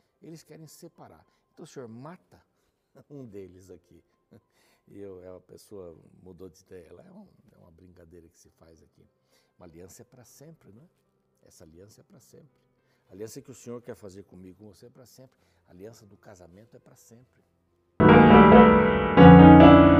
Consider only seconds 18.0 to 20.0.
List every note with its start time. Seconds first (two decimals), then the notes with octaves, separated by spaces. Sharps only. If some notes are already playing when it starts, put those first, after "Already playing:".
Already playing: G2 D#3 F#3 A3 B3
18.09 G#3 A#3
18.30 G3 A3
18.52 A3 B3
19.17 F2 D3 F3 B3 C#4
19.39 C#4 D#4
19.60 D4 E4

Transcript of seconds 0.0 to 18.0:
Eles querem se separar. Então, Senhor, mata um deles aqui. E eu, é a pessoa mudou de ideia. Ela é, um, é uma brincadeira que se faz aqui. Uma aliança é para sempre, não é? Essa aliança é para sempre. A aliança que o Senhor quer fazer comigo, com você, é para sempre. A aliança do casamento é para sempre.